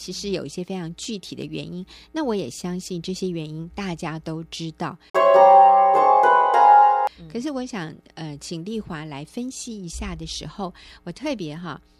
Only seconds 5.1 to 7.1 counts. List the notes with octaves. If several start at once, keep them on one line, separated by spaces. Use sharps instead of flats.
C5 C#5 E5 C#6
G3 A#5
G#3 C5 A5 C#6
B4 C5
F5 G#5 A#5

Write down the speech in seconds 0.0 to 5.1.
其实有一些非常具体的原因，那我也相信这些原因大家都知道。